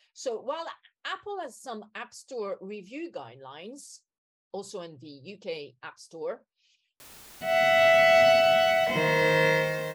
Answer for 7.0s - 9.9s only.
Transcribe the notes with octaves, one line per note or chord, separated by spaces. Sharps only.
E5 F#5
D#3 C5